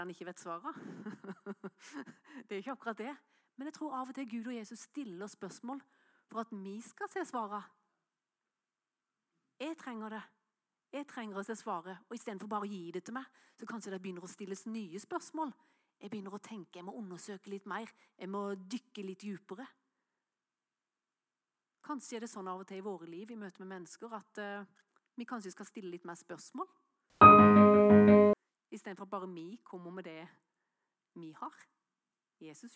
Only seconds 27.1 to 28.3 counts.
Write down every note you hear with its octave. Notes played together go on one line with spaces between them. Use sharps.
G#3 D#6
G#2
G#3
G#3
G#2
G#3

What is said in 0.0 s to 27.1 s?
han ikke vet svaret. det er ikke akkurat det. Men jeg tror av og til Gud og Jesus stiller spørsmål for at vi skal se svaret. Jeg trenger det. Jeg trenger å se svaret. Og istedenfor bare å gi det til meg, så kanskje det begynner å stilles nye spørsmål. Jeg begynner å tenke, jeg må undersøke litt mer. Jeg må dykke litt dypere. Kanskje er det sånn av og til i våre liv i møte med mennesker at uh, vi kanskje skal stille litt mer spørsmål.